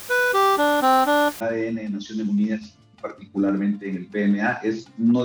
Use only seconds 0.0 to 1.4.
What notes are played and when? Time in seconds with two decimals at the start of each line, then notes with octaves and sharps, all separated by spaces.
0.10 B4
0.34 G4
0.58 D4
0.82 C4
1.06 D4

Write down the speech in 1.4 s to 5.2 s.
ADN de Naciones Unidas, particularmente en el PMA, es no